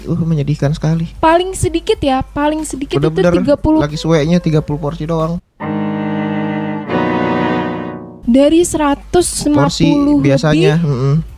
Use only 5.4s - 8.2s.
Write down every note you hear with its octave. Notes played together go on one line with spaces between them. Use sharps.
G#2 D#3 D4
F2 A#2 D3 F#3 B3 D#4